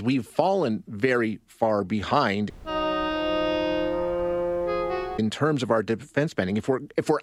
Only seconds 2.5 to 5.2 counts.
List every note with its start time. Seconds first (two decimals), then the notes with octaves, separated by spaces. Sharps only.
2.67 F#3 D#4
3.11 F3
4.66 G#4
4.89 F#4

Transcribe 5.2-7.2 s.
in terms of our defense spending. If we're if we're